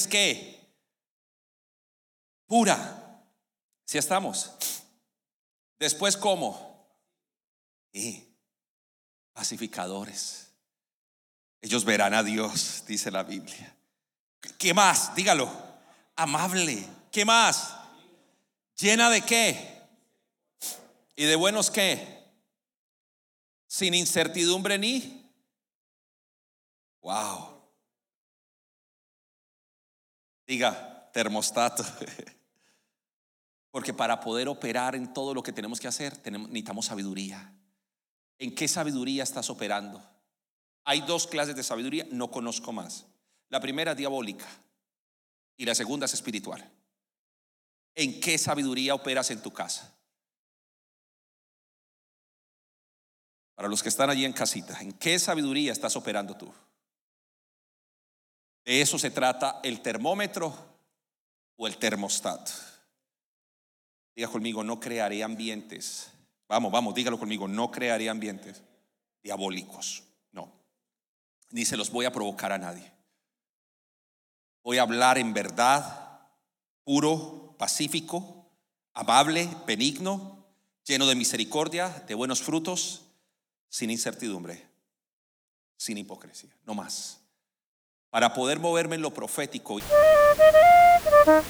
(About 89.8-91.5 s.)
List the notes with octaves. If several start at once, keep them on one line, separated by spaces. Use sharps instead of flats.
D5
D#5
D5
D#5
D#5
F5
D#5
D5
D#4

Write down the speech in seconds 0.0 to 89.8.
es que pura. Si estamos. Después, ¿cómo? Y pacificadores. Ellos verán a Dios, dice la Biblia. ¿Qué más? Dígalo. Amable. ¿Qué más? ¿Llena de qué? ¿Y de buenos qué? Sin incertidumbre ni. Wow. Diga, termostato. Porque para poder operar en todo lo que tenemos que hacer, necesitamos sabiduría. ¿En qué sabiduría estás operando? Hay dos clases de sabiduría, no conozco más. La primera es diabólica y la segunda es espiritual. ¿En qué sabiduría operas en tu casa? Para los que están allí en casita, ¿en qué sabiduría estás operando tú? De eso se trata el termómetro o el termostato. Diga conmigo, no crearé ambientes Vamos, vamos, dígalo conmigo, no crearé ambientes diabólicos, no. Ni se los voy a provocar a nadie. Voy a hablar en verdad, puro, pacífico, amable, benigno, lleno de misericordia, de buenos frutos, sin incertidumbre, sin hipocresía, no más. Para poder moverme en lo profético,